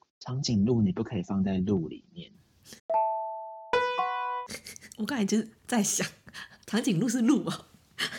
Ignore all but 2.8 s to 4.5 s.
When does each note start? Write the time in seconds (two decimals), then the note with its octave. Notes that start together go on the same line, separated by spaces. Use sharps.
2.90 E5 A5
3.73 B4
3.98 F#5 C6 C#6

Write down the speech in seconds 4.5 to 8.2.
我刚才就是在想，长颈鹿是鹿啊，